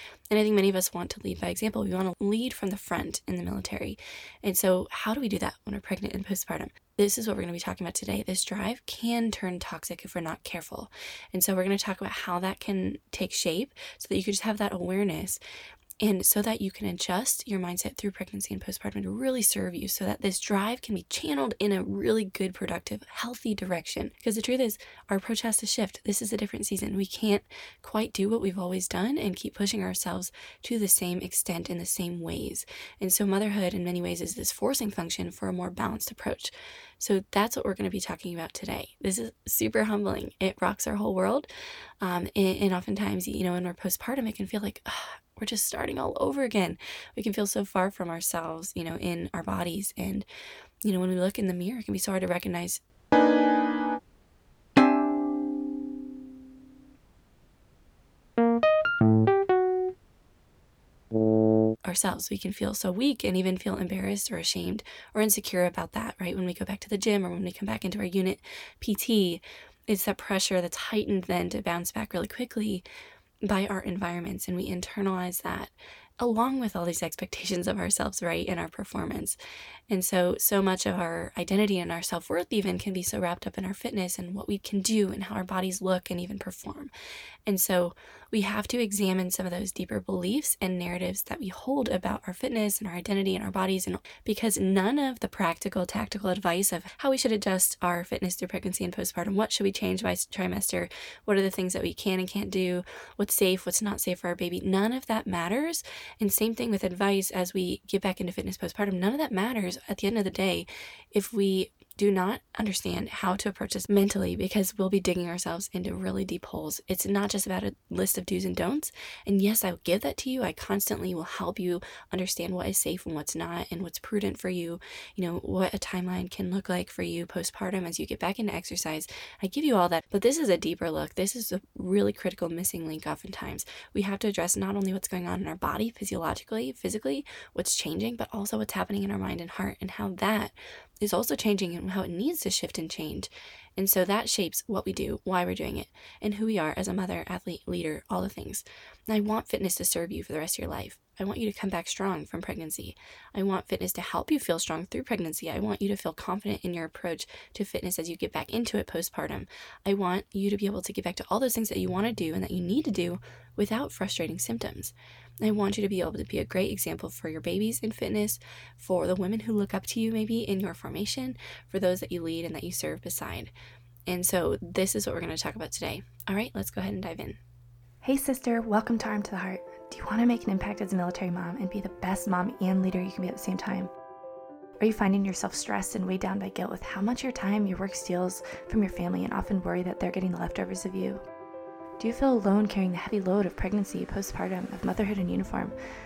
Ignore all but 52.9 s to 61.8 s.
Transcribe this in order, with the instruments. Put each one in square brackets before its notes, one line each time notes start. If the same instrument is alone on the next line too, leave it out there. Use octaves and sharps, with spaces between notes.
[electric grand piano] A#3 D4 D#4 B4 G#5
[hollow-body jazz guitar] C4 D4 G4 E5 G#5
[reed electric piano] A#3
D#5
F6
A2
G4
F#4
[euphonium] A2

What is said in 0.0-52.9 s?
And I think many of us want to lead by example. We want to lead from the front in the military. And so, how do we do that when we're pregnant and postpartum? This is what we're going to be talking about today. This drive can turn toxic if we're not careful. And so, we're going to talk about how that can take shape so that you can just have that awareness and so that you can adjust your mindset through pregnancy and postpartum to really serve you so that this drive can be channeled in a really good, productive, healthy direction. Because the truth is, our approach has to shift. This is a different season. We can't quite do what we've always done and keep pushing ourselves to the same extent in the same ways. And so, motherhood, in many ways, is this forcing function for a more balanced approach. So, that's what we're going to be talking about today. This is super humbling. It rocks our whole world. Um, and, and, oftentimes, you know, when we're postpartum, it can feel like, we're just starting all over again. We can feel so far from ourselves, you know, in our bodies. And, you know, when we look in the mirror, it can be so hard to recognize